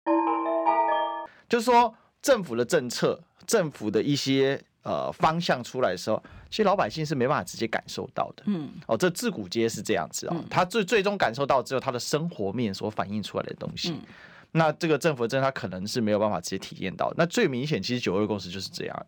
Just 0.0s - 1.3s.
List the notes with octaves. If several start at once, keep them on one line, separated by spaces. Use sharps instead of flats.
E4 D5 A5 C6
A#4 G#5 B5 C6
E5
A4 E5 F5 G#5 A#5 B5
D#5 D6